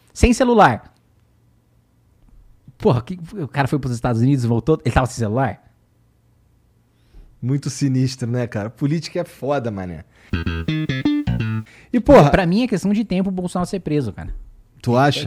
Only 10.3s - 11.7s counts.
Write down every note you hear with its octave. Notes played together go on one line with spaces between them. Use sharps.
E2
E2
D#3
C3
D4
A#1
A2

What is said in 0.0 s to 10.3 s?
sem celular. Porra, que, o cara foi pros Estados Unidos voltou, ele tava sem celular? Muito sinistro, né, cara? Política é foda, mané.